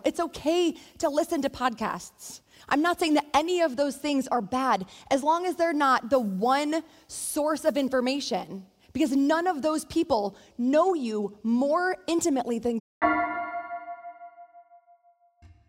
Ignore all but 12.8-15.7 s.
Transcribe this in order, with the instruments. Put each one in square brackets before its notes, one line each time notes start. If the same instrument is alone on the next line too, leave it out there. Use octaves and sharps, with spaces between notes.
[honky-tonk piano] F5 B5 C#6 F6 A6 B6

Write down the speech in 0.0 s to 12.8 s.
It's okay to listen to podcasts. I'm not saying that any of those things are bad as long as they're not the one source of information, because none of those people know you more intimately than